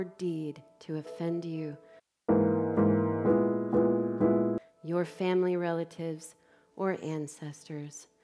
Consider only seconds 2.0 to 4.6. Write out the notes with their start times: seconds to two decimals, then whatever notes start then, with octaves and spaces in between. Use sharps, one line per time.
2.28 G#2 E3 A#3
2.77 G#2 E3 A#3
3.25 A#2 G#3 B3 E4
3.73 A#2 G#3 B3 E4
4.20 A#2 G#3 B3 E4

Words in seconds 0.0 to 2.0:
deed, to offend you